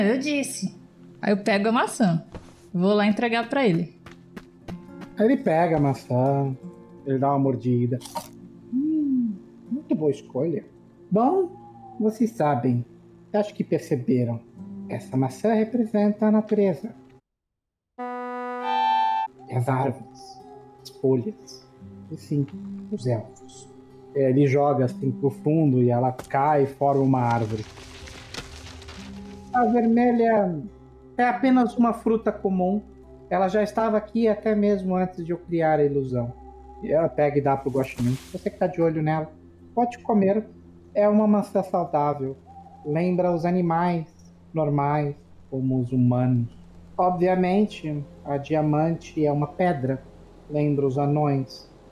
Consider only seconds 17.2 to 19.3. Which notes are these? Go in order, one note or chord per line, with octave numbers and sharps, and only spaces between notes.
B3
G5 A5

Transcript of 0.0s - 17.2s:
Eu disse. Aí eu pego a maçã. Vou lá entregar pra ele. Aí ele pega a maçã, ele dá uma mordida. Hum, muito boa escolha. Bom, vocês sabem, acho que perceberam. Essa maçã representa a natureza,